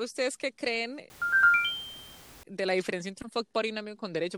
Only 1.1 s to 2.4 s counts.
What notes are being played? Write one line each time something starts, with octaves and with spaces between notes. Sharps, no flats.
F6
G6
F6
D7
G7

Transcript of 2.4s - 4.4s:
de la diferencia entre un fuck party y un amigo con derecho?